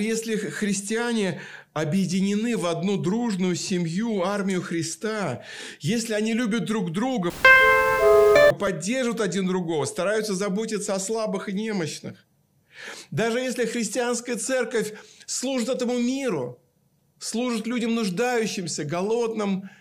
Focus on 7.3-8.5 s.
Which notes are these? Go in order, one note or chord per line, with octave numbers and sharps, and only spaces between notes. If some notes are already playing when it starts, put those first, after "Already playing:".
C5
A4
G#4 E5
D5